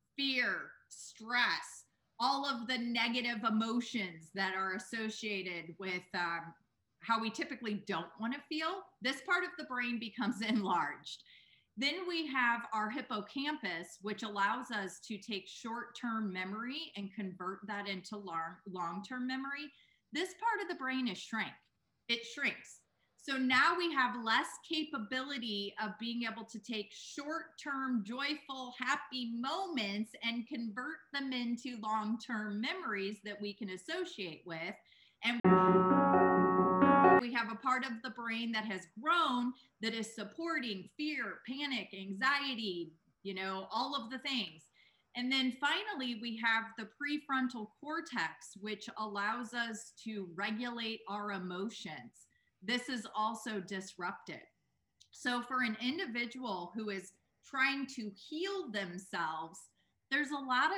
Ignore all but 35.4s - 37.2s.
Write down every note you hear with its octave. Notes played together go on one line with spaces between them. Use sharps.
F#3
F#3
C#4
F#4
F#3
F#3
C#4
F#4